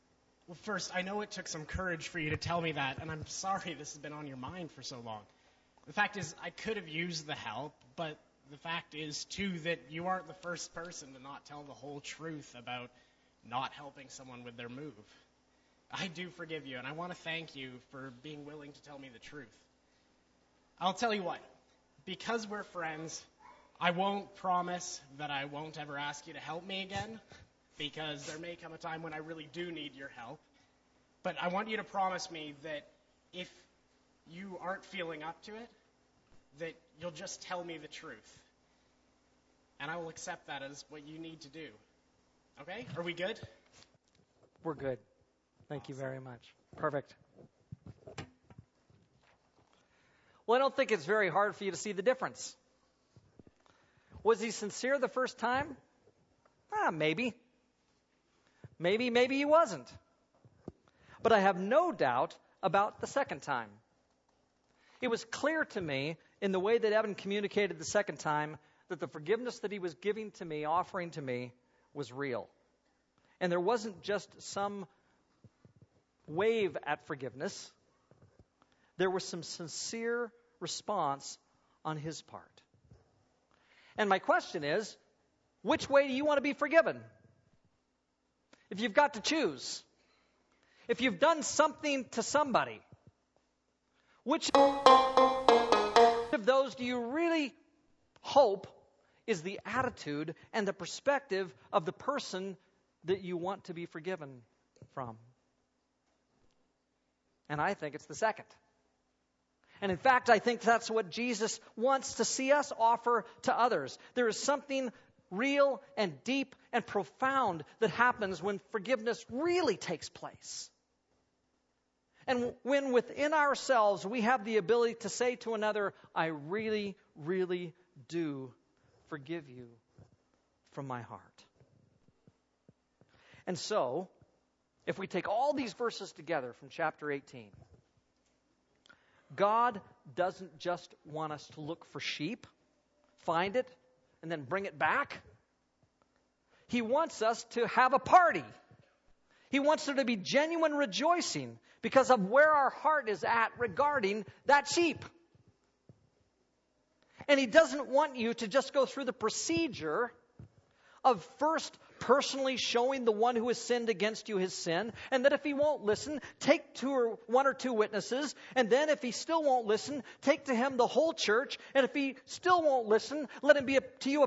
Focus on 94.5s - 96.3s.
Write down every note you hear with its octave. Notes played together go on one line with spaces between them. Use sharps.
C#4
C4
C4
A#3
G#3
A#3